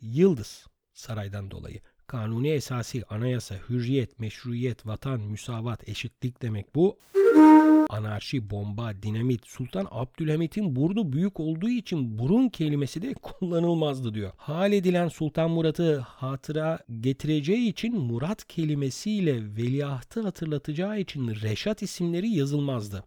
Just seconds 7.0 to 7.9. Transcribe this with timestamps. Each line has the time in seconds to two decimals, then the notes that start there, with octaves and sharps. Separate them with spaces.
7.15 G4
7.24 A#4
7.33 D#4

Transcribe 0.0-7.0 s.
Yıldız saraydan dolayı. Kanuni esası, anayasa, hürriyet, meşruiyet, vatan, müsavat, eşitlik demek bu.